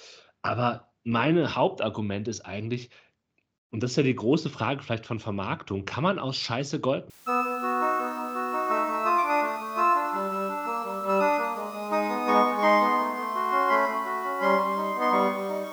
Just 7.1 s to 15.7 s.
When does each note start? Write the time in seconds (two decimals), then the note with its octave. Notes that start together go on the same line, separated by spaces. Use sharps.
7.27 B3 E6
7.44 B3
7.62 F#4
7.81 D#4
7.98 B3
8.16 B3
8.35 F#4
8.53 D#4
8.70 A3 E6
8.87 A3
9.05 F4 D#6
9.17 D6
9.23 D4
9.29 D#6
9.42 A3
9.60 A3
9.76 F4 E6
9.95 D4
10.13 G3
10.31 G3
10.49 D4
10.66 A#3
10.85 G3
11.03 G3
11.08 E6
11.20 D4 D#6
11.38 A#3
11.55 G#3
11.73 G#3
11.91 D#4 D#6
12.09 B3
12.27 G#3 C#6
12.45 G#3
12.58 C#6
12.63 D#4 C6
12.81 B3
12.99 A3
13.17 A3
13.35 F#4
13.52 C#4
13.69 A3 B5
13.88 A3
14.05 F#4
14.24 C#4
14.41 G3 C6
14.59 G3
14.77 D#4
14.96 B3
15.01 C6
15.12 G3 C#6
15.30 G3
15.48 D#4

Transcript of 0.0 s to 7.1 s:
Aber mein Hauptargument ist eigentlich, und das ist ja die große Frage vielleicht von Vermarktung, kann man aus Scheiße Gold